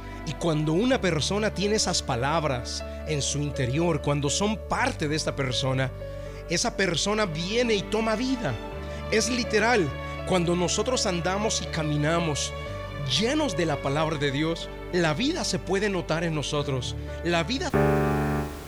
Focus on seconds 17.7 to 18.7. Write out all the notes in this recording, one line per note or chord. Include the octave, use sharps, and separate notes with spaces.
D2 G4 G#4 D5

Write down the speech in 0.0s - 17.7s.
Y cuando una persona tiene esas palabras en su interior, cuando son parte de esta persona, esa persona viene y toma vida. Es literal, cuando nosotros andamos y caminamos llenos de la palabra de Dios, la vida se puede notar en nosotros, la vida